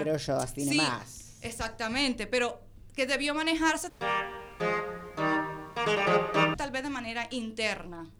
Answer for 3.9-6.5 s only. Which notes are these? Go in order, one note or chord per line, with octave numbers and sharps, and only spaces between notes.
G3 A#3
F3 G#3
D#3 G3
A#3
G#3
G3
F3 G#3
D#3 G3